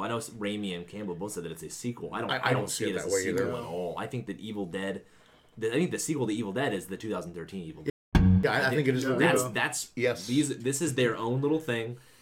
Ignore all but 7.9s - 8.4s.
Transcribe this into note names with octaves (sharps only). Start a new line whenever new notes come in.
F#2